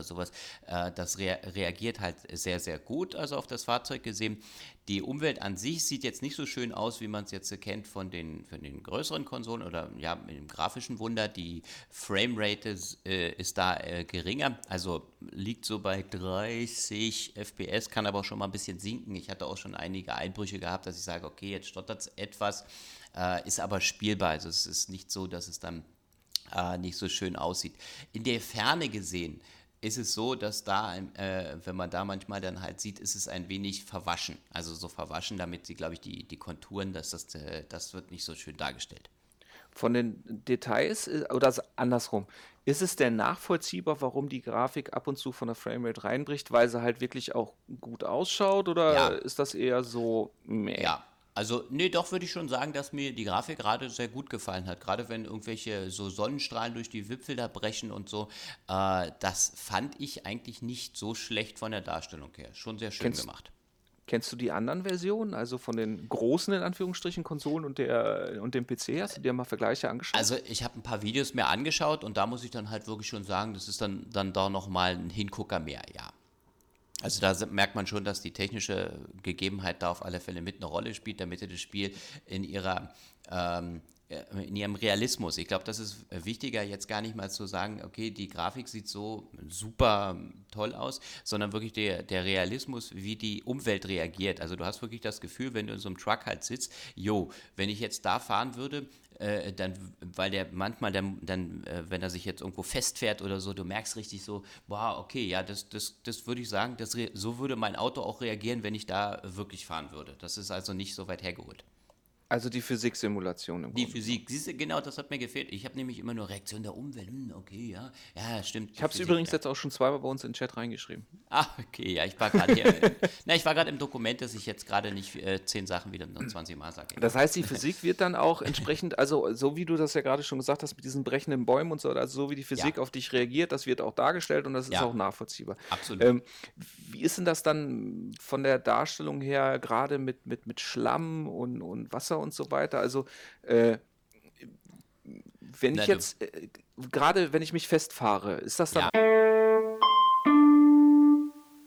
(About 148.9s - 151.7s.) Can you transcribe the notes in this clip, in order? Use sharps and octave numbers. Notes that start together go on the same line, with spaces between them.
A3
C6
D4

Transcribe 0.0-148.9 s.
sowas, äh, das rea reagiert halt sehr, sehr gut, also auf das Fahrzeug gesehen. Die Umwelt an sich sieht jetzt nicht so schön aus, wie man es jetzt kennt von den, von den größeren Konsolen oder ja, mit dem grafischen Wunder. Die Framerate ist, äh, ist da äh, geringer, also liegt so bei 30 FPS, kann aber auch schon mal ein bisschen sinken. Ich hatte auch schon einige Einbrüche gehabt, dass ich sage, okay, jetzt stottert es etwas äh, ist aber spielbar. Also es ist nicht so, dass es dann äh, nicht so schön aussieht. In der Ferne gesehen ist es so, dass da, äh, wenn man da manchmal dann halt sieht, ist es ein wenig verwaschen. Also so verwaschen, damit sie, glaube ich, die, die Konturen, dass das, äh, das wird nicht so schön dargestellt. Von den Details äh, oder andersrum, ist es denn nachvollziehbar, warum die Grafik ab und zu von der Framerate reinbricht, weil sie halt wirklich auch gut ausschaut oder ja. ist das eher so meh? Ja, also, nee, doch würde ich schon sagen, dass mir die Grafik gerade sehr gut gefallen hat. Gerade wenn irgendwelche so Sonnenstrahlen durch die Wipfel da brechen und so. Äh, das fand ich eigentlich nicht so schlecht von der Darstellung her. Schon sehr schön kennst, gemacht. Kennst du die anderen Versionen, also von den großen, in Anführungsstrichen, Konsolen und, der, und dem PC? Hast du dir mal Vergleiche angeschaut? Also, ich habe ein paar Videos mehr angeschaut und da muss ich dann halt wirklich schon sagen, das ist dann, dann doch nochmal ein Hingucker mehr, ja. Also da merkt man schon, dass die technische Gegebenheit da auf alle Fälle mit eine Rolle spielt, damit das Spiel in ihrer ähm, in ihrem Realismus. Ich glaube, das ist wichtiger, jetzt gar nicht mal zu sagen, okay, die Grafik sieht so super toll aus, sondern wirklich der, der Realismus, wie die Umwelt reagiert. Also du hast wirklich das Gefühl, wenn du in so einem Truck halt sitzt, jo, wenn ich jetzt da fahren würde, äh, dann, weil der manchmal dann, dann äh, wenn er sich jetzt irgendwo festfährt oder so, du merkst richtig so, wow, okay, ja, das, das, das würde ich sagen, das, so würde mein Auto auch reagieren, wenn ich da wirklich fahren würde. Das ist also nicht so weit hergeholt. Also die Physiksimulation im Die Grunde. Physik, siehst du, genau, das hat mir gefehlt. Ich habe nämlich immer nur Reaktion der Umwelt. Hm, okay, ja, ja, stimmt. Ich habe es übrigens ja. jetzt auch schon zweimal bei uns in den Chat reingeschrieben. Ah, okay, ja, ich war gerade hier. na, ich war gerade im Dokument, dass ich jetzt gerade nicht äh, zehn Sachen wieder nur 20 Mal sage. Das heißt, die Physik wird dann auch entsprechend, also so wie du das ja gerade schon gesagt hast, mit diesen brechenden Bäumen und so, also so wie die Physik ja. auf dich reagiert, das wird auch dargestellt und das ist ja. auch nachvollziehbar. Absolut. Ähm, wie ist denn das dann von der Darstellung her, gerade mit, mit, mit Schlamm und, und Wasser und so weiter? Also äh, wenn ich Na, jetzt, äh, gerade wenn ich mich festfahre, ist das dann ja.